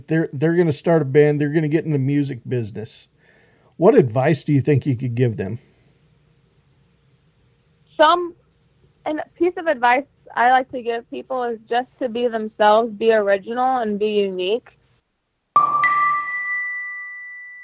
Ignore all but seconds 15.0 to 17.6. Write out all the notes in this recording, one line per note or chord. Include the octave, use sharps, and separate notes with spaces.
D6
B6